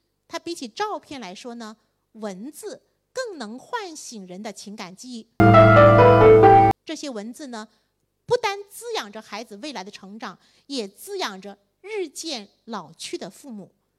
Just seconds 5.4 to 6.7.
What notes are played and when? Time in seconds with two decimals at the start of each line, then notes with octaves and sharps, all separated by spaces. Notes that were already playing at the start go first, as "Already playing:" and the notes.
Already playing: A2 G3 F5
5.54 E5
5.76 D5
5.98 B4
6.21 A4
6.43 G4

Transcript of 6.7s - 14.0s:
这些文字呢，不单滋养着孩子未来的成长，也滋养着日渐老去的父母，